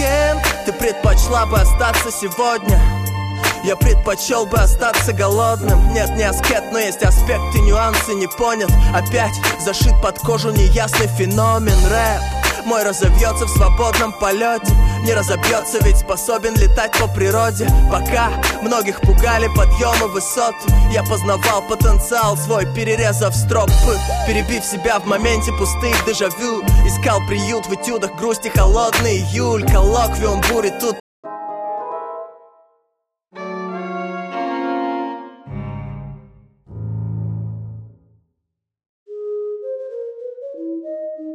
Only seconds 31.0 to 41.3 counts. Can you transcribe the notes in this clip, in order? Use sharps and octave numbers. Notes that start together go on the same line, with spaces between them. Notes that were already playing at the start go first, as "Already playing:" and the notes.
G#3 D#4 E5
G#4 D#5
A4 D6
B4 C5 G#5
A#4 C#5 E5
F#3 A3 D5
F4 C#5 F5
A#3 C4 C#4 F4
G#1 G#2 C#3 G3
A1 E2
G#4
C5
C5
A#4
B4
C#5
E4
D#5
D#4